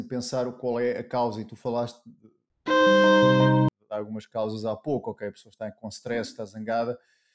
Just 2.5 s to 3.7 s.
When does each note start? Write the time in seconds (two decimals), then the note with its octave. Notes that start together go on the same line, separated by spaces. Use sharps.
2.67 D#4 C5
2.86 G3
3.04 D#4
3.22 C3
3.40 D#4